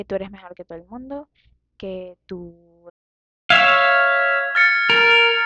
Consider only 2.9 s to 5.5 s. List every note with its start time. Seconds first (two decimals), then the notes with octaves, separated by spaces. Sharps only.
3.50 C#5 E5 F5 G#6
4.55 F6 A6 C#7
4.90 A#4